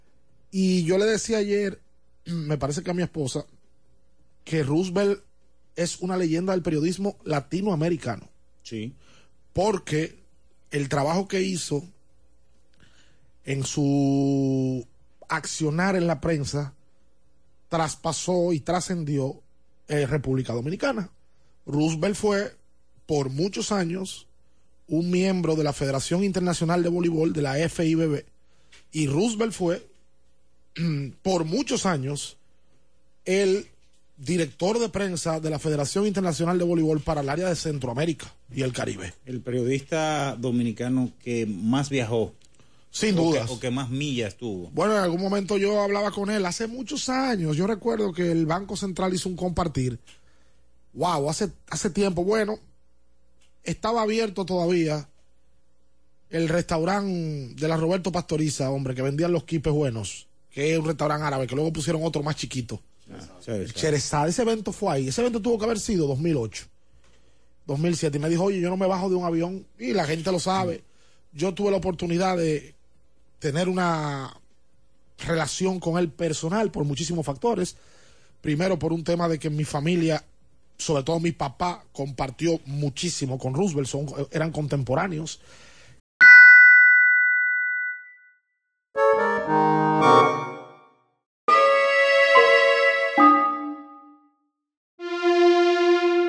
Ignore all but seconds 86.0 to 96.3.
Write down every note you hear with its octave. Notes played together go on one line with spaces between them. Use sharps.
F#6 B6
A4 C#5
G#3 A#4 D5
D#3 G#3 D#4
B2 D3 C4 A#4 C#6 D6
A4 C#5 E5
A#4 C6
D4 D#6
F4